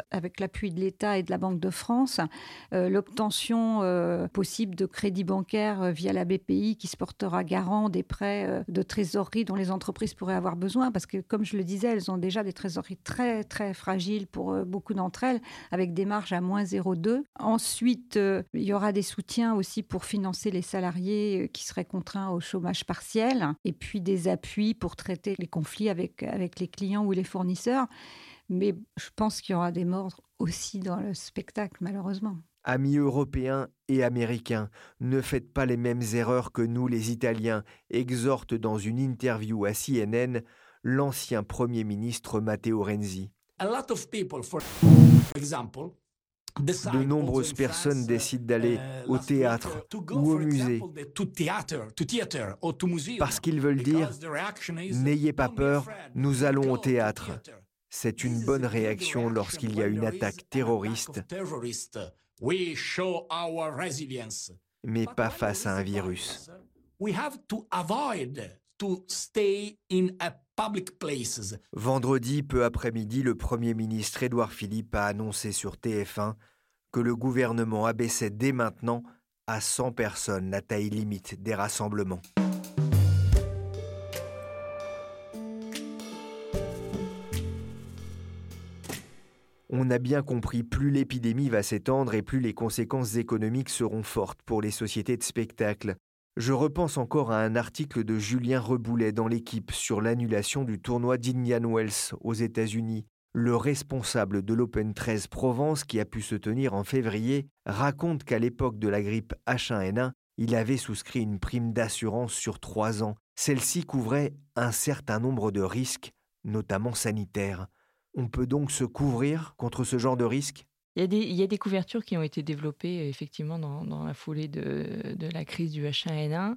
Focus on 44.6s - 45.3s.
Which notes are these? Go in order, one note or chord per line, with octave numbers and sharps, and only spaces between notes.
A2 C3 D#3 E3 A#3